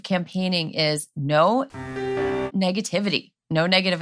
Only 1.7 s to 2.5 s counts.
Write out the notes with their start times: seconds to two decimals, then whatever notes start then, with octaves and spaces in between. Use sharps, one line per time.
1.74 C3
1.96 G4
2.17 C2 D4